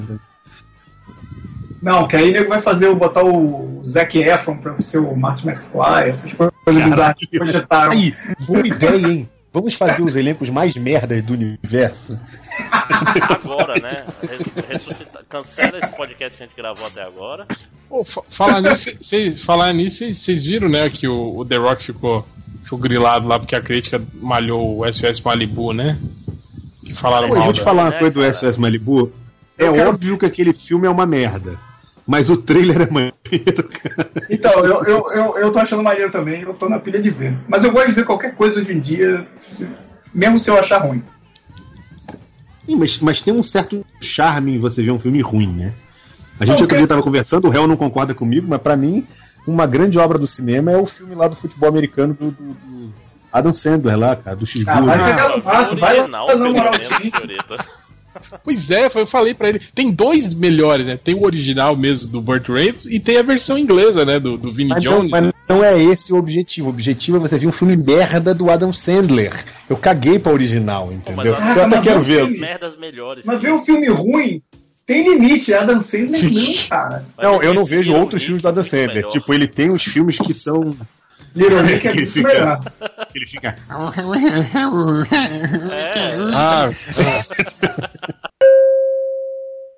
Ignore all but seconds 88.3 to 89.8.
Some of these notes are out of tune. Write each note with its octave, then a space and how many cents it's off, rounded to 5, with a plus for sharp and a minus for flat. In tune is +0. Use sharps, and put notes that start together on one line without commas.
C5 +40